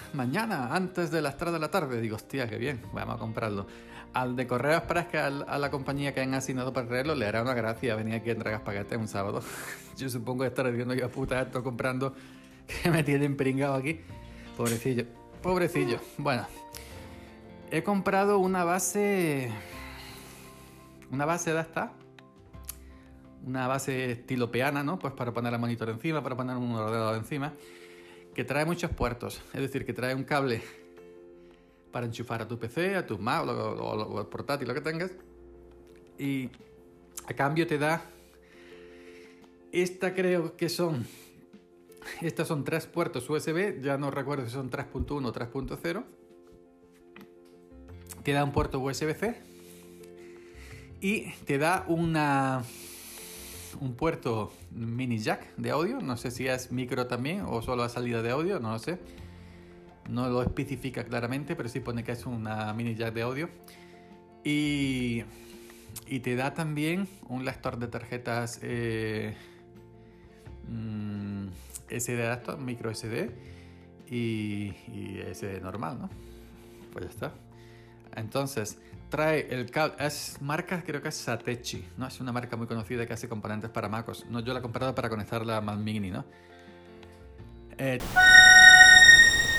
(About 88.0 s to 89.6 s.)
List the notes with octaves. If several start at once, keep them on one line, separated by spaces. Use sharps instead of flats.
F#5 A#6